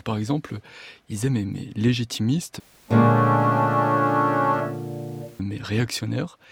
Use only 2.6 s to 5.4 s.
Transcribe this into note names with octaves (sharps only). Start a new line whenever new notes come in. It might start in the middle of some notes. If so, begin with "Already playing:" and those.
A#2 D3 G#3 A3 C#4 D4